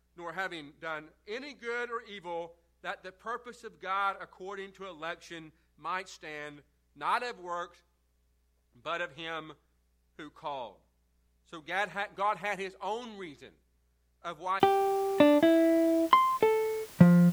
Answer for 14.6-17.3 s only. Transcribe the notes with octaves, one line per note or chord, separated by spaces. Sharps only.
G4
D4
E4
C6
A4
F3